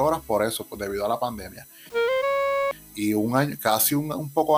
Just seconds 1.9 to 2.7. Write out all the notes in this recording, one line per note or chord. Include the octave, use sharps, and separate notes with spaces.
A#4
C5
C#5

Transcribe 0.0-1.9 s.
horas por eso, pues debido a la pandemia.